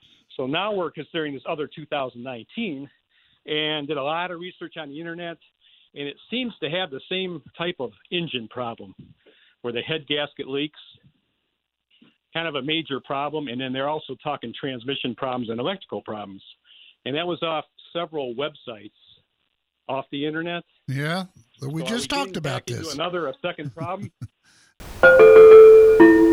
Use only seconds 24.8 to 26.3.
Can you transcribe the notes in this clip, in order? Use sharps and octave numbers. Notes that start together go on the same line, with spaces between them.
C5
A4
A4
A4
E4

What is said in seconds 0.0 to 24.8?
So now we're considering this other 2019 and did a lot of research on the internet, and it seems to have the same type of engine problem where the head gasket leaks. Kind of a major problem. And then they're also talking transmission problems and electrical problems. And that was off several websites off the internet. Yeah. We So just getting talked about back into this. Another, a second problem?